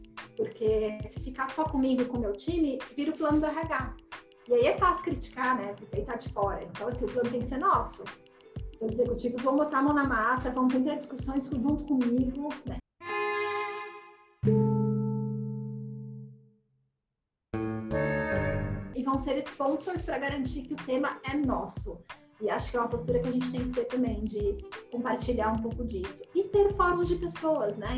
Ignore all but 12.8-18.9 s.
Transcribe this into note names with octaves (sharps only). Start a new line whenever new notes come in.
F4 G#4
C3 G#3 A4
A2
D2 D#4 A4 C#5
D1 G2